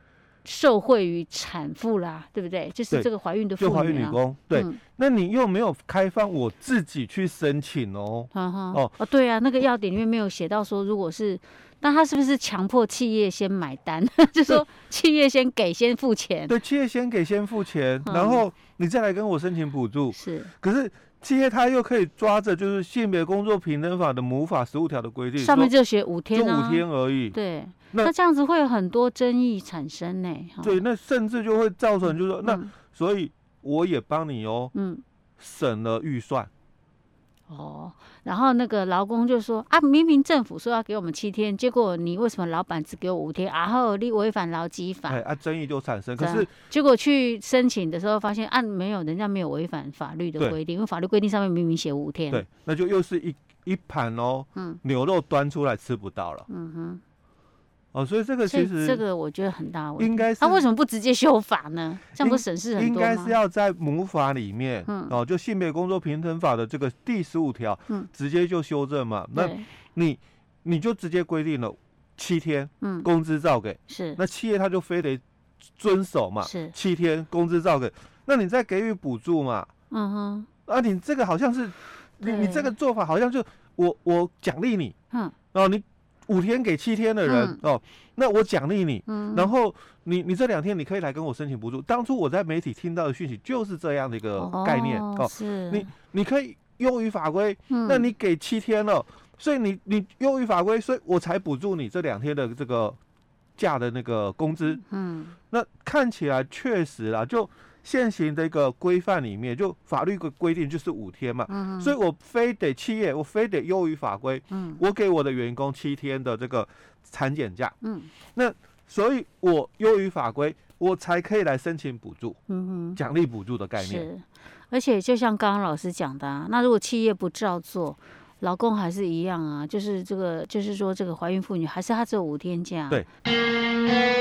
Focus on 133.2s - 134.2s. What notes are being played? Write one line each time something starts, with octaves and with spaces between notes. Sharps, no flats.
A#3
B3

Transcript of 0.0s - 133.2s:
受惠于产妇啦，对不对？就是这个怀孕的妇女、啊、就怀孕女工，对、嗯。那你又没有开放我自己去申请哦。嗯、哦哦，对啊，那个要点里面没有写到说，如果是，那他是不是强迫企业先买单？就说企业先给，先付钱。对，企业先给，先付钱，嗯、然后你再来跟我申请补助。是，可是。企业他又可以抓着，就是性别工作平等法的母法十五条的规定，上面就写五天，就五天而已。对，那这样子会有很多争议产生呢。对，那甚至就会造成，就是说，那所以我也帮你哦，嗯，省了预算。哦，然后那个劳工就说啊，明明政府说要给我们七天，结果你为什么老板只给我五天？然后你违反劳基法，哎啊，争议就产生。可是结果去申请的时候发现，啊，没有，人家没有违反法律的规定，因为法律规定上面明明写五天。对，那就又是一一盘哦，嗯，牛肉端出来吃不到了。嗯哼。哦，所以这个其实这个我觉得很大问题，应该是他为什么不直接修法呢？这样不省事很多吗？应该是要在母法里面，嗯，哦，就性别工作平等法的这个第十五条，嗯，直接就修正嘛。那你你就直接规定了七天，嗯，工资照给是，那企业他就非得遵守嘛，是七天工资照给，那你再给予补助嘛，嗯哼，啊，你这个好像是你你这个做法好像就我我奖励你，嗯，哦你。五天给七天的人、嗯、哦，那我奖励你，嗯、然后你你这两天你可以来跟我申请补助。当初我在媒体听到的讯息就是这样的一个概念哦，你你可以优于法规，嗯、那你给七天了，所以你你优于法规，所以我才补助你这两天的这个假的那个工资。嗯，那看起来确实啦，就。现行的一个规范里面，就法律的规定就是五天嘛，嗯、所以我非得企业，我非得优于法规，嗯，我给我的员工七天的这个产检假，嗯，那所以我优于法规，我才可以来申请补助，嗯哼，奖励补助的概念。是，而且就像刚刚老师讲的啊，那如果企业不照做，老公还是一样啊，就是这个，就是说这个怀孕妇女还是她只有五天假，对，